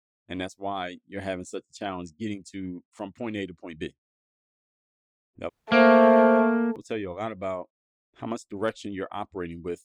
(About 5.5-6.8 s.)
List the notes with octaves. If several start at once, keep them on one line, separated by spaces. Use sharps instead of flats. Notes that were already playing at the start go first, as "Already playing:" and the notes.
A3 A#3 C5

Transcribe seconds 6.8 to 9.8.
will tell you a lot about how much direction you're operating with